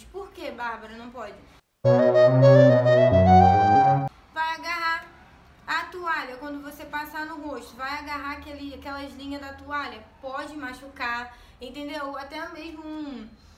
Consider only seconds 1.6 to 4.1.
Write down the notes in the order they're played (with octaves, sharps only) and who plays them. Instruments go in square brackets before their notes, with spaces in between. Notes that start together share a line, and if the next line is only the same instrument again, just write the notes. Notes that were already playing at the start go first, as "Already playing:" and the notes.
[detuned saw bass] B2 [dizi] C#5
[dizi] D#5
D#5
[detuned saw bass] C3
[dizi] C#5
D5
[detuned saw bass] B2 [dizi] D#5
[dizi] D#5
E5
[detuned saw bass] F#2 [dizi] E5
[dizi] F#5
G5
[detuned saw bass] G#2
C#3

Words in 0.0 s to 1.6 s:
Por que, Bárbara, não pode?